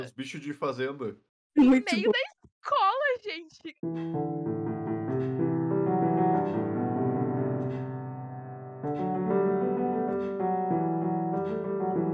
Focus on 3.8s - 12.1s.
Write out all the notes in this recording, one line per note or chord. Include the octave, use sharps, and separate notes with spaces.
E3
D3
A2
A2
A2
C3
E3
G3
F#3
E3
F#3
G2
A2
B2
C3
D3
C3
D3
F#3
F#3
A3
G3
A3
B3
B3
A3
G3
F#3
E3
F#3
G3
A3
G3
F#3
F#3
E3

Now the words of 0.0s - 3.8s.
os bichos de fazenda. Muito no meio bom. da cola, gente.